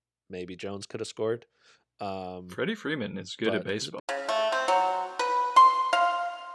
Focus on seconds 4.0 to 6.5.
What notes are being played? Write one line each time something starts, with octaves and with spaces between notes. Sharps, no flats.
C#3
A3
C4
F#3
B4
C6
F5